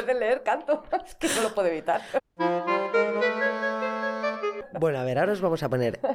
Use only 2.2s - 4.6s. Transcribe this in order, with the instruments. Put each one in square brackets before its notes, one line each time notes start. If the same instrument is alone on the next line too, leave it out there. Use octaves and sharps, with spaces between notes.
[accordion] F3 [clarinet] E4
[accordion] G3 [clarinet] F4
[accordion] G#3 [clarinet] A#4
[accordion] G#3
[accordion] A3 [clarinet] B4
[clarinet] C#5
C#5
C5
C#5
D5
G#4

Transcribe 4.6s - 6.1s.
Bueno, a ver, ahora os vamos a poner